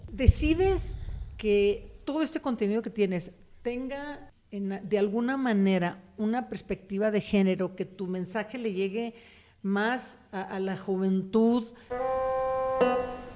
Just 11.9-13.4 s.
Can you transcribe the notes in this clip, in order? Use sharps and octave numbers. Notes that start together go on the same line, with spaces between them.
B3
C4
B3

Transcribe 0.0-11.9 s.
¿Decides que todo este contenido que tienes tenga de alguna manera una perspectiva de género, que tu mensaje le llegue más a la juventud?